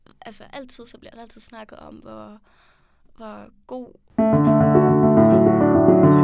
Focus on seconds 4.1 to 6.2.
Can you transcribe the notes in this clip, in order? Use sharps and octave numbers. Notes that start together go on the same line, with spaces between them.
A3
D3
A3
D3
F#4
D3
A3
A2
F#3
F#4
D4
A2
F#3
D3